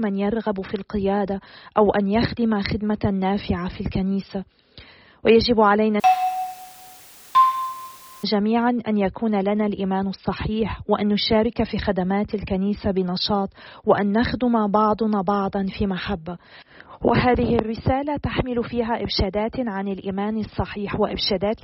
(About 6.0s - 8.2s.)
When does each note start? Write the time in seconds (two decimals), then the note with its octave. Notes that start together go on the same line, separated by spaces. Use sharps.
6.04 F#5
7.35 C6